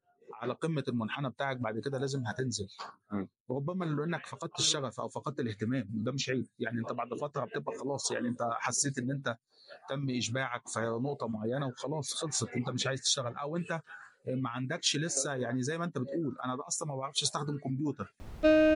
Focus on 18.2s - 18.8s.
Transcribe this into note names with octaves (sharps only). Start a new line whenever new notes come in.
D#4